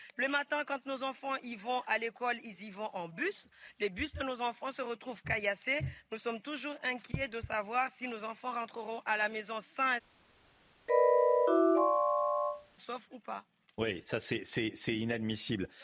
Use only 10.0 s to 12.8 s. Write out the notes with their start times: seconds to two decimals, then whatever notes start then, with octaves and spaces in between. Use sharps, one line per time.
10.88 A#4 B4 D5 D#5 B5
11.47 E4 F#4 E5 D6
11.75 D5 F5 G#5 C6 C#6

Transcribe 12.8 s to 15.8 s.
saufs ou pas. Oui, ça c'est inadmissible.